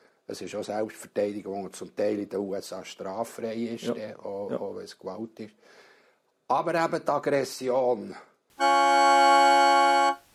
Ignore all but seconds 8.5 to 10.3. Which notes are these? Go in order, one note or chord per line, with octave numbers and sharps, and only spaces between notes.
C#4 F4 C#6 F#6 G6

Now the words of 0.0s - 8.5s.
Es ist auch Selbstverteidigung, die zum Teil in den USA straffrei ist, ja. auch, ja. auch wenn es Gewalt ist. Aber eben die Aggression